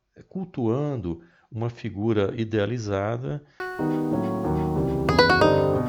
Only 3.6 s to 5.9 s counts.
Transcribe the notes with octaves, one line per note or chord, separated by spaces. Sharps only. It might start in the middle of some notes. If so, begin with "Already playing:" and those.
Already playing: F#4
D#3 G3 B3 D#4
A2 F#3 A#3 C#4
D#2 D#3 F#3
C#2 C3 E3 G3
F#1 E2 C#3 G#4
B4
F#4
G2 D3 G3 C4 D#4
B2